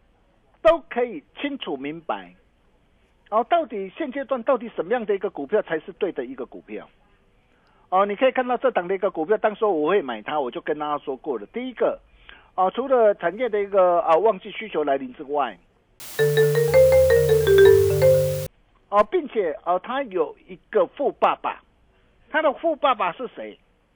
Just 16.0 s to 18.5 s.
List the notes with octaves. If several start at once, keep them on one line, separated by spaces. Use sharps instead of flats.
D3 A4
A4
D3
A#4
E2
C5
E2 C5
A#4
D3
A4
E2
G4
G4
G2 A4
D3
C5
D3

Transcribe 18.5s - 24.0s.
哦，并且哦，他有一个富爸爸，他的富爸爸是谁？